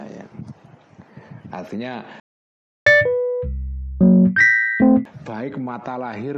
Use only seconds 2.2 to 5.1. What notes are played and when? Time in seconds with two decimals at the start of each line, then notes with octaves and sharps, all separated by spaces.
2.86 D5 A6 C#7
3.05 B4
3.44 C2
4.01 F#3 A#3
4.36 G6 A#6 B6
4.80 A3 C4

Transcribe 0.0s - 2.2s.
ya. Artinya